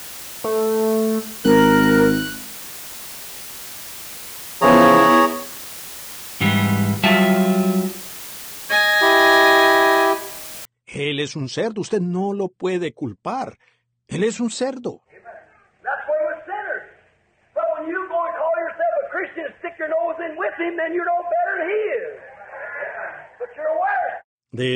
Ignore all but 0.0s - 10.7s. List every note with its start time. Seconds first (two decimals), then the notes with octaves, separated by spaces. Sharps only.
0.44 A3
1.44 G#1 A#4 F#6
4.62 C#3 E3 F3 B3 E4 G#4 C#5 A#5
6.41 G#2 E3 G3
7.03 F#3 G3 F4 E5 A5
8.70 D#5 G#5
9.02 E4 G4